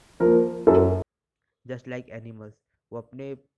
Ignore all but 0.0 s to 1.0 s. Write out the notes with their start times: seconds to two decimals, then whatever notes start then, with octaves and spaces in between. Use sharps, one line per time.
0.20 F3 A#3 A#4
0.67 F#2 A4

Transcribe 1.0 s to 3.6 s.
जस्ट लाइक एनिमल्स, वो अपने